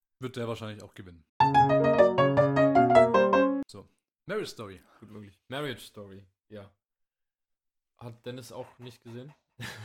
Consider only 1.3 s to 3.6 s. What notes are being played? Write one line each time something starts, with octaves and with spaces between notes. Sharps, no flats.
C#3 A5
G#5
C#3
D#5
A#3 D#5
D#5
F#3 D5
C#3 C#5
C#3 D5
C#4 D#5
B2 F5
F5
A#3 E5
G3 C5
C#4 C5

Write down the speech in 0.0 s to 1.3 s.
wird der wahrscheinlich auch gewinnen.